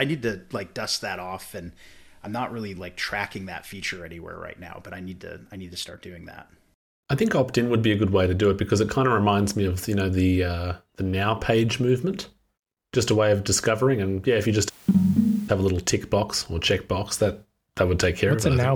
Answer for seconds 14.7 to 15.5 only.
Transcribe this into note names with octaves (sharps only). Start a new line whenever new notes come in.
G3
G2 D3 F#3 G#3
G#3 A#3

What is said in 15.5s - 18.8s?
have a little tick box or check box, that that would take care What's of it. a I now